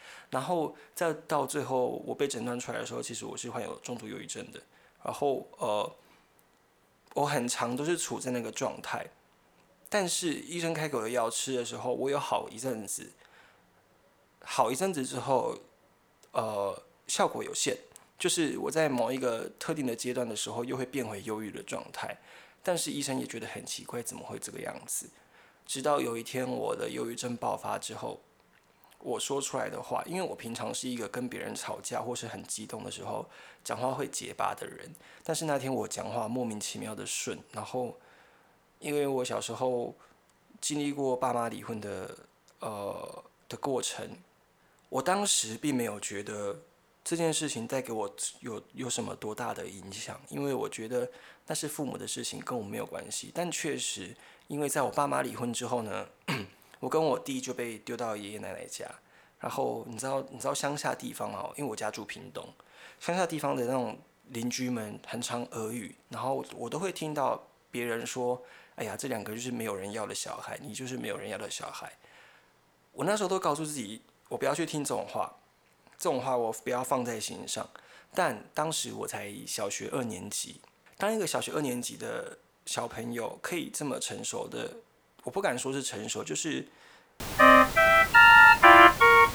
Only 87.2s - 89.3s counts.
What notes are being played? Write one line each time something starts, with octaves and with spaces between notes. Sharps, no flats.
C4 D5 D#5
E5 G5
A5 A#5 F6
E4 F4 D5 F5 G5
A#4 C#6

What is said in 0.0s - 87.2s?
然后再到最后我被诊断出来的时候，其实我是患有重度忧郁症的。然后呃，我很长都是处在那个状态，但是医生开给我的药吃的时候，我有好一阵子，好一阵子之后，呃，效果有限。就是我在某一个特定的阶段的时候，又会变回忧郁的状态，但是医生也觉得很奇怪，怎么会这个样子？直到有一天我的忧郁症爆发之后，我说出来的话，因为我平常是一个跟别人吵架或是很激动的时候讲话会结巴的人，但是那天我讲话莫名其妙的顺，然后因为我小时候经历过爸妈离婚的呃的过程，我当时并没有觉得。这件事情带给我有有什么多大的影响？因为我觉得那是父母的事情，跟我没有关系。但确实，因为在我爸妈离婚之后呢，我跟我弟就被丢到爷爷奶奶家。然后你知道，你知道乡下地方哦，因为我家住屏东，乡下地方的那种邻居们很常耳语，然后我都会听到别人说：“哎呀，这两个就是没有人要的小孩，你就是没有人要的小孩。”我那时候都告诉自己，我不要去听这种话。这种话我不要放在心上，但当时我才小学二年级，当一个小学二年级的小朋友可以这么成熟的，我不敢说是成熟，就是